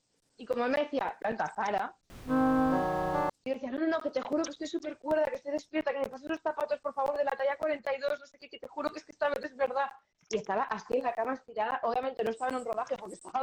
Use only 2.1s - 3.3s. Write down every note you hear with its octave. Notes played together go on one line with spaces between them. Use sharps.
D#3 C4
F#3
D4